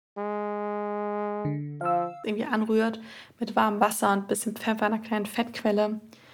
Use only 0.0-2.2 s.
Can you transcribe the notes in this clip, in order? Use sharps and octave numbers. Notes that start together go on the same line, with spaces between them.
G#3
D3
F3 F5 E6